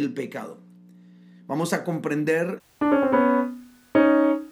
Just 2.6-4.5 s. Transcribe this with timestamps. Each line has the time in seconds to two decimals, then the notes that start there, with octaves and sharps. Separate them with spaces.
2.81 D4
2.92 C#4
3.02 C4
3.12 B3 C#4
3.95 C#4 D#4